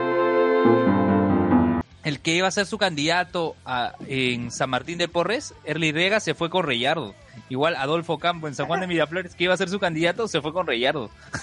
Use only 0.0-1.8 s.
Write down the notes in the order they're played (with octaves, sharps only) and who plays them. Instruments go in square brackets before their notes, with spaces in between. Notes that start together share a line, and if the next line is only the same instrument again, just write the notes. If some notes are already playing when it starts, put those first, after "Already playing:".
Already playing: [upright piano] C3 [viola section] C4 F4 A4 C5
[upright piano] A#2
G2
G2
F2
E2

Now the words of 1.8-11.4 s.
El que iba a ser su candidato a- en San Martín de Porres, Erly Rega, se fue con Reyardo. Igual Adolfo Campo en San Juan de Miraflores, que iba a ser su candidato, se fue con Reyardo.